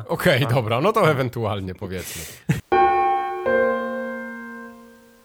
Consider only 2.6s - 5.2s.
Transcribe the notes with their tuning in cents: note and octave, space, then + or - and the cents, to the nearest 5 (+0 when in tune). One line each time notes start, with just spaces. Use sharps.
F#4 -30 A4 +0 G5 +10
A#3 +0 C5 +0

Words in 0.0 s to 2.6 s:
Okej, A. dobra, no to ewentualnie powiedzmy.